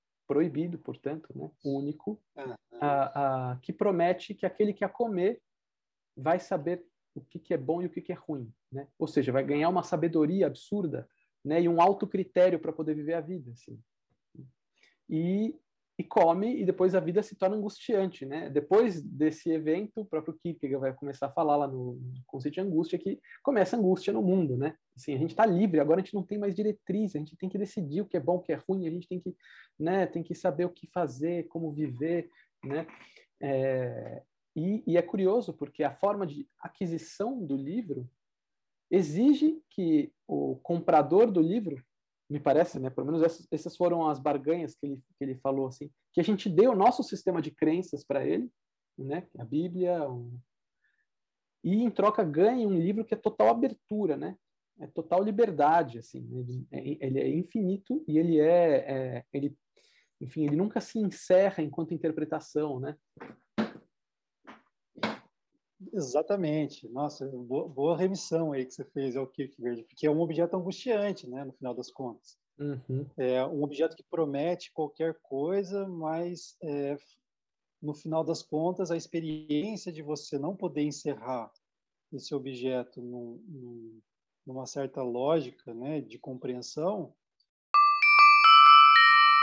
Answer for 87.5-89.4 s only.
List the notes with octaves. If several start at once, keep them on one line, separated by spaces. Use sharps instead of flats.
D6
D7
D6
E6
E6
A#6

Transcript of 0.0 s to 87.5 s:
proibido, portanto, né? Único, a, a, que promete que aquele que a comer vai saber o que, que é bom e o que, que é ruim, né? Ou seja, vai ganhar uma sabedoria absurda, né? E um alto critério para poder viver a vida, assim. E, e come e depois a vida se torna angustiante, né? Depois desse evento, o próprio Kierkegaard vai começar a falar lá no, conceito de angústia que começa a angústia no mundo, né? Assim, a gente está livre, agora a gente não tem mais diretriz, a gente tem que decidir o que é bom, o que é ruim, a gente tem que, né? Tem que saber o que fazer, como viver, né? É, e, e, é curioso porque a forma de aquisição do livro exige que o comprador do livro, me parece, né, pelo menos essas, essas foram as barganhas que ele, que ele falou, assim, que a gente dê o nosso sistema de crenças para ele, né, a Bíblia, e em troca ganhe um livro que é total abertura, né, é total liberdade, assim, ele, é, ele é infinito e ele é, é, ele, enfim, ele nunca se encerra enquanto interpretação, né, Exatamente. Nossa, boa, boa, remissão aí que você fez ao Kierkegaard, porque é um objeto angustiante, né, no final das contas. Uhum. É um objeto que promete qualquer coisa, mas é, no final das contas, a experiência de você não poder encerrar esse objeto num, num, numa certa lógica, né, de compreensão,